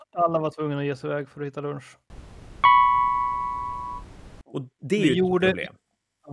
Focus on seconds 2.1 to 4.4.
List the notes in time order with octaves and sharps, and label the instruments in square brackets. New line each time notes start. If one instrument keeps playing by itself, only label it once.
[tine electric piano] B5 C#6